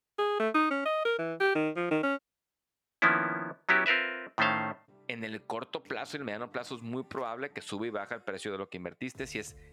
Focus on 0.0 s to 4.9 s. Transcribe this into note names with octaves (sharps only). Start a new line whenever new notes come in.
G#4
A3
D#4
C#4
D#5
A#4
E3
G4
D#3
F3
D#3
C#4
D#3 F3 A#3 B3 C#4 E4
F#3 B3 C#4 E4 F#4 G4
C4 F4 A#4 B4 E5
A2 D#3 A3 C#4 C5 F5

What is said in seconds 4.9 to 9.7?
en el corto plazo y el mediano plazo es muy probable que suba y baja el precio de lo que invertiste, si es